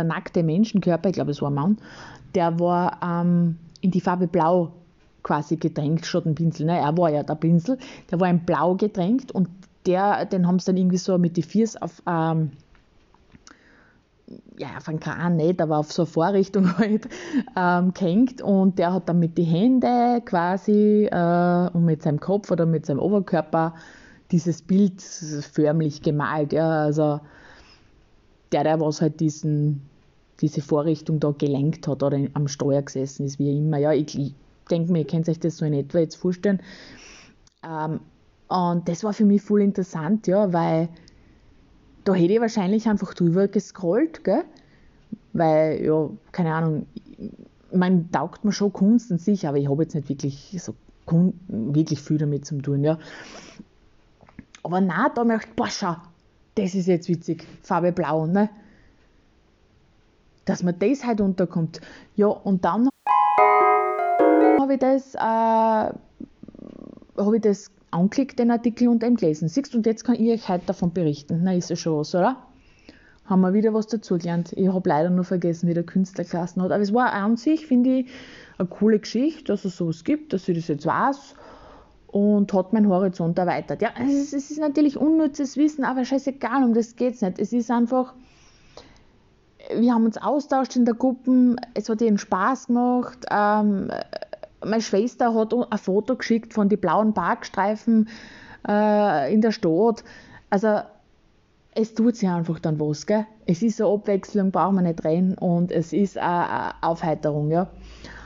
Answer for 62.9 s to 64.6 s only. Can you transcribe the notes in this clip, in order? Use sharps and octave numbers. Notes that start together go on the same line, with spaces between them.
G#5 B5 C6
G#4 D#5 F#5 B5 D#6 C7
F#4
F5
D#4 E4 F#4 G#4 B4 C#5
A4 F#5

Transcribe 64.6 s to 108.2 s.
habe ich das, äh, habe ich das angeklickt, den Artikel und eben gelesen. Siehst und jetzt kann ich euch heute davon berichten. Na, ist ja schon was, oder? haben wir wieder was dazugelernt. Ich habe leider nur vergessen, wie der Künstler gelassen hat. Aber es war an sich, finde ich, eine coole Geschichte, dass es sowas gibt, dass ich das jetzt weiß und hat meinen Horizont erweitert. Ja, es ist, es ist natürlich unnützes Wissen, aber scheißegal, um das geht es nicht. Es ist einfach, wir haben uns austauscht in der Gruppe, es hat ihnen Spaß gemacht. Ähm, meine Schwester hat ein Foto geschickt von den blauen Parkstreifen äh, in der Stadt. Also es tut sich einfach dann was, gell? Es ist eine Abwechslung, brauchen wir nicht reden und es ist eine Aufheiterung, ja.